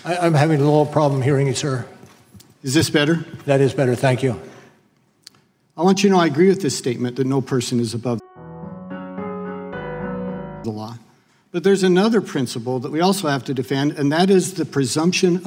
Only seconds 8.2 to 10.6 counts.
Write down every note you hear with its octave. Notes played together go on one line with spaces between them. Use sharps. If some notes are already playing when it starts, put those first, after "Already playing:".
Already playing: F#4
E2 B2 B3
F#2
F#3 C#4
F#2 G#4
F#3 C#4
G#1 B4
F#2 F#3 B3
G#1